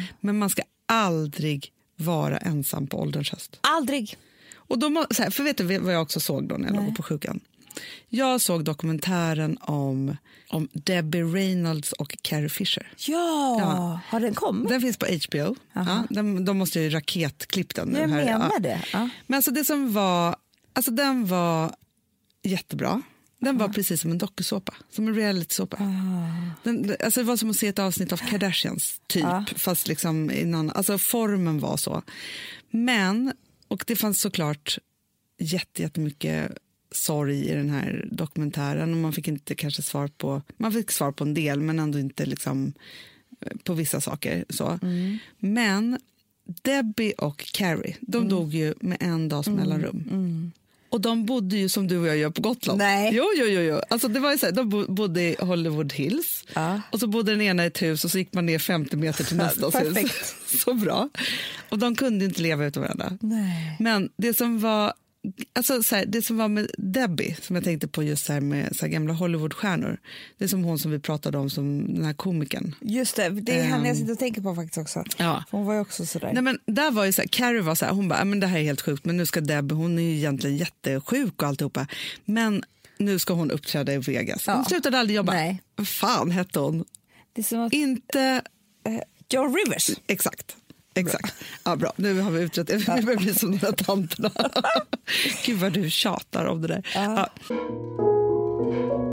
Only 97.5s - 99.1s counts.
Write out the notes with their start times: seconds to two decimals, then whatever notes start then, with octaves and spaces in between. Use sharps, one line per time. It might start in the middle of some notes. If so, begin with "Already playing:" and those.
Already playing: A#3 D#4 B4
97.68 A#2
97.99 A#2 G#4
98.29 F4
98.59 B2 A#4
98.74 B4
98.89 B2 C#5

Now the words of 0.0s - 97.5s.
men man ska aldrig vara ensam på ålderns höst. Aldrig. Och må, så här, för vet du vad jag också såg då när jag Nej. låg på sjukan? Jag såg dokumentären om, om Debbie Reynolds och Carrie Fisher. Ja, Ja. har den kommit? Den finns på HBO. Ja, de, de måste ju raketklippt den nu. Jag här. menar Ja. det. Ja. Men alltså det som var, alltså den var jättebra. Den var precis som en dokusåpa, som en realitysåpa. Den, alltså det var som att se ett avsnitt av Kardashians, typ, fast liksom innan, alltså formen var så. Men, och det fanns såklart jätte, jättemycket sorg i den här dokumentären och man fick inte kanske svar på, man fick svar på en del men ändå inte liksom eh, på vissa saker. så. Men Debbie och Carrie, de dog ju med en dags mellanrum. Och de bodde ju som du och jag gör på Gotland. Nej. Jo, jo, jo. jo. Alltså, det var ju så här, de bo- bodde i Hollywood Hills Ja. och så bodde den ena i ett hus och så gick man ner 50 meter till nästa hus. Så bra. Och de kunde inte leva utan varandra. Nej. Men det som var Alltså så här, det som var med Debbie, som jag tänkte på just så här med så här gamla Hollywoodstjärnor, det är som hon som vi pratade om, som den här komikern. Just det, det är henne jag Ehm. sitter och tänker på faktiskt också. Ja. Hon var ju också sådär. Nej, men där var ju så här, Carrie var så här, hon bara, "Ja, men det här är helt sjukt, men nu ska Debbie, hon är ju egentligen jättesjuk och alltihopa, men nu ska hon uppträda i Vegas. Hon Ja. slutade aldrig jobba. Nej. Fan hette hon? Det är som att, Inte eh, Joe Rivers. exakt. Exakt. Ja, bra, nu har vi utrett det. Vi börjar bli som de där tanterna. Gud vad du tjatar om det där. Ja.